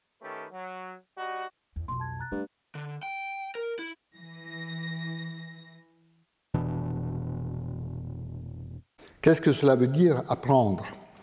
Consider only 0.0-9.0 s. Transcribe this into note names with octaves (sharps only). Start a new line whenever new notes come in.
D#3 A3 C#4 G4 A4 B4
F#3
G3 D#4 F#4
E2
B1 F2 C6
A5 G#6
A#5 F#6 A6
G2 A3
D3
G5
A#4
E4
E3 A#6
F1 B2 E3 D4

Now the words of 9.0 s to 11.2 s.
Qu'est-ce que cela veut dire apprendre?